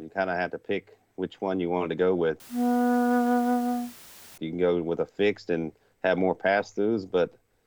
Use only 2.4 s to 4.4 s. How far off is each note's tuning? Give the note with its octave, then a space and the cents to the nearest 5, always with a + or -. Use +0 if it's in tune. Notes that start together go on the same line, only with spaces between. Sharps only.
B3 -20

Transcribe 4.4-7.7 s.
You can go with a fixed and have more pass throughs, but